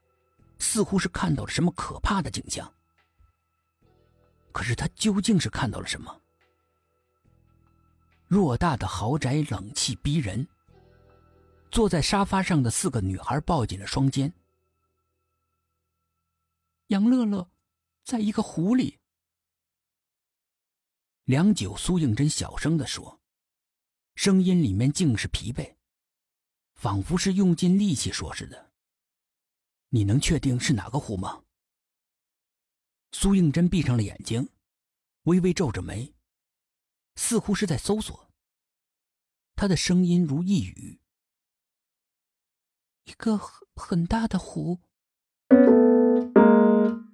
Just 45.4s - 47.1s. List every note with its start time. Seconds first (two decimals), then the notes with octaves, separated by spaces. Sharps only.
45.51 B3 C#4
45.67 A3 B3
46.36 G#3 A#3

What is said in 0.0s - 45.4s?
似乎是看到了什么可怕的景象。可是他究竟是看到了什么？偌大的豪宅，冷气逼人。坐在沙发上的四个女孩抱紧了双肩。杨乐乐，在一个湖里。良久，苏应真小声的说，声音里面尽是疲惫，仿佛是用尽力气说似的。你能确定是哪个湖吗？苏应真闭上了眼睛，微微皱着眉，似乎是在搜索。他的声音如一语：“一个很很大的湖。”